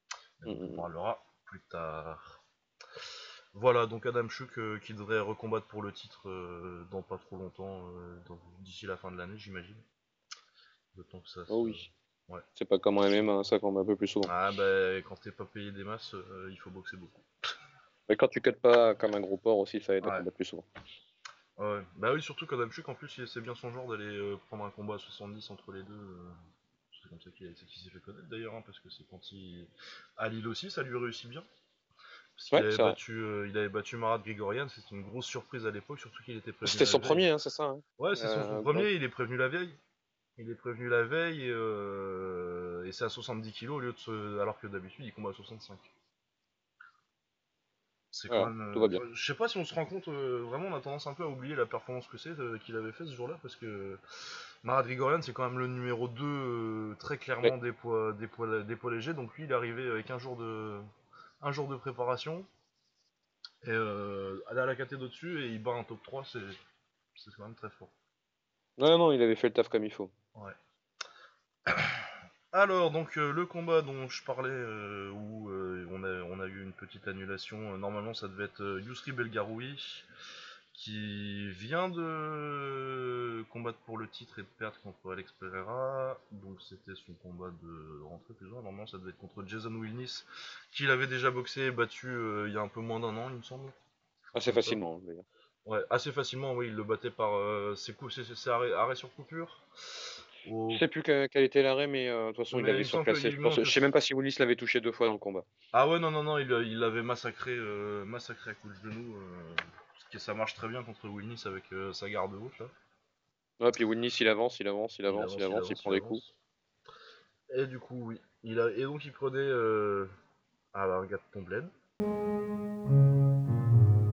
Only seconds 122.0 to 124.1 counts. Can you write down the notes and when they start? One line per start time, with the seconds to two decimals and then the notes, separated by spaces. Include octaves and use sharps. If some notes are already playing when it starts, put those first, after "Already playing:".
Already playing: G#3
122.85 C#3
123.47 A#2
123.76 G#2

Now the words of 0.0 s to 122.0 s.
On en mm-hmm. parlera plus tard. Voilà donc Adam Chuk qui devrait recombattre pour le titre dans pas trop longtemps, d'ici la fin de l'année j'imagine. Le temps que ça. Oh oui. Ouais. C'est pas comme un MMA, ça combat un peu plus souvent. Ah bah quand t'es pas payé des masses, il faut boxer beaucoup. Mais quand tu cuts pas comme un gros porc aussi, ça aide à combattre plus souvent. Ouais. Bah oui, surtout qu'Adam Chuk, en plus, c'est bien son genre d'aller euh, prendre un combat à 70 entre les deux. Euh. C'est comme ça qu'il s'est fait connaître d'ailleurs, hein, parce que c'est quand il. À Lille aussi, ça lui réussit bien. Parce qu'il avait, battu, euh, il avait battu Marat Grigorian, c'était une grosse surprise à l'époque, surtout qu'il était prévenu. C'était son premier, hein, c'est ça hein. Ouais, c'est son, premier, il est prévenu la veille. Il est prévenu la veille, et c'est à 70 kg au lieu de alors que d'habitude il combat à 65. C'est quand même. Euh, je sais pas si on se rend compte, euh, vraiment, on a tendance un peu à oublier la performance que c'est euh, qu'il avait fait ce jour-là, parce que Marat Grigorian, c'est quand même le numéro 2 très clairement des, poids, des, poids, des poids légers, donc lui, il est arrivé avec un jour de, un jour de préparation, et aller à la caté d'au-dessus, et il bat un top 3, c'est quand même très fort. Non, non, il avait fait le taf comme il faut. Ouais. Alors, donc, euh, le combat dont je parlais, euh, où euh, on, a, eu une petite annulation, normalement ça devait être Yusri Belgaroui, qui vient de combattre pour le titre et de perdre contre Alex Pereira, donc c'était son combat de rentrée plus ou moins, normalement ça devait être contre Jason Wilnis, qu'il avait déjà boxé et battu il y a un peu moins d'un an, il me semble. Assez facilement, d'ailleurs. Ouais, assez facilement, oui, il le battait par ses, coups, ses, arrêts sur coupure. Je sais plus quel, était l'arrêt, mais euh, de toute façon, il avait surclassé. Je, sais même pas si Willis l'avait touché deux fois dans le combat. Ah ouais, non, non, non, il l'avait massacré, euh, massacré à coups de genou. Euh, ça marche très bien contre Willis avec sa garde haute là. Ouais, puis Willis il avance, il avance, il avance, il avance, il, prend des coups. Et du coup, oui. Il a... Et donc, il prenait. Ah bah, regarde ton bled.